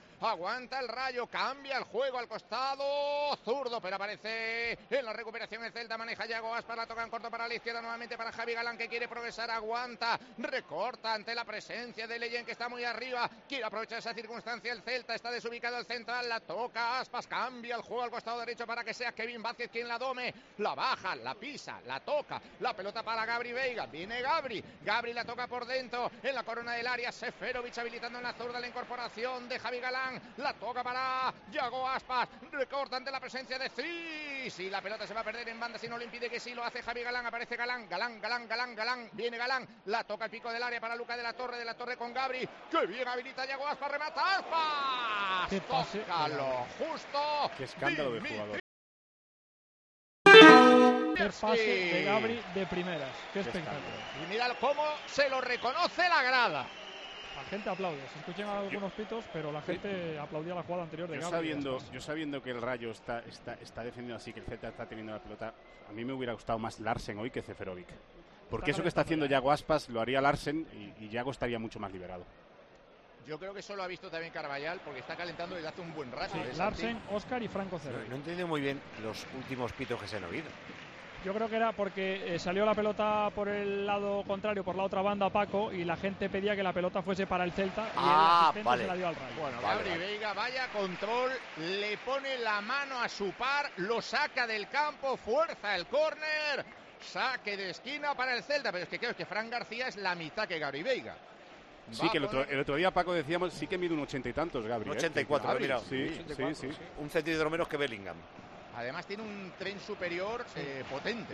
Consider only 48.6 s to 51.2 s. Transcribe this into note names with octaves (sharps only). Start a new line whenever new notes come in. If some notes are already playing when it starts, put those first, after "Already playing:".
G4
A4
D#4
B3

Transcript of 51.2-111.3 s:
Qué pase de. Gabri de primeras. Qué, Qué espectáculo. Y mira cómo se lo reconoce la grada. La gente aplaude. Se escuchan algunos pitos, pero la gente aplaudía la jugada anterior de Yo Gabri. sabiendo, yo sabiendo que el Rayo está, está, está defendiendo así, que el Z está teniendo la pelota, a mí me hubiera gustado más Larsen hoy que Ceferovic. Porque eso que está haciendo Yago Aspas lo haría Larsen y, y Yago estaría mucho más liberado. Yo creo que eso lo ha visto también Carvallal porque está calentando desde hace un buen rato. Sí, ¿eh? Larsen, Oscar y Franco No, Cerro. no he entendido muy bien los últimos pitos que se han oído. Yo creo que era porque eh, salió la pelota por el lado contrario, por la otra banda Paco, y la gente pedía que la pelota fuese para el Celta y Ah, el vale. se la dio al Rayo. Bueno, Vale, Gabri vale. Veiga, vaya control, le pone la mano a su par, lo saca del campo, fuerza el córner, saque de esquina para el Celta, pero es que creo que Fran García es la mitad que Gabri Veiga. Sí, que el otro, el otro día Paco decíamos, sí que mide un ochenta y tantos, Gabriel. Un 84, lo he mirado. Sí, sí, sí. Un centímetro menos que Bellingham. Además tiene un tren superior eh, potente.